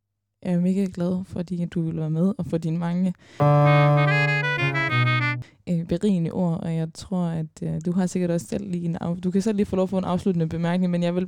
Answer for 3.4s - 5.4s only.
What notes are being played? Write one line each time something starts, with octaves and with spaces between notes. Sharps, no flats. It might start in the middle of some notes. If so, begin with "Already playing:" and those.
Already playing: D3
D#4
D#4
G4
G#4
G#4
B4
C#3 F4
E4
B2 D#4
D#4
D4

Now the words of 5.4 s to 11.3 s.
øh, berigende ord, og jeg tror, at øh, du har sikkert også selv lige en af, du kan selv lige få lov at få en afsluttende bemærkning, men jeg vil